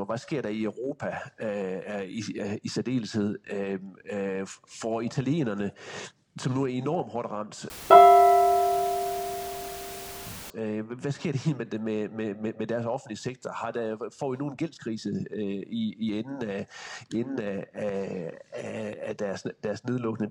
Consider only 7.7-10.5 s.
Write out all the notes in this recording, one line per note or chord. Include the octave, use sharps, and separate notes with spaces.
G4 E5 F5 B5